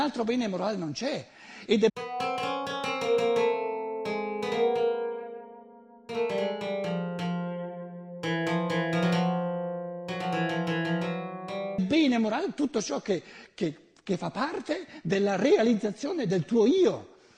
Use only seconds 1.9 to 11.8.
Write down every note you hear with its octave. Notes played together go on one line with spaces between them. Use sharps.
B3
C4
C4
C#4
C#4
C4
A#3
A#3
A3
G#3
B3
A#3
A#3
A#3
A3
G3
G#3
G3
F3
F3
E3
F3
E3
F3
F#3
F3
F#3
F3
E3
F3
E3
F3
F#3
G3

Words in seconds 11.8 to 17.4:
bene morale tutto ciò che, che che fa parte della realizzazione del tuo io,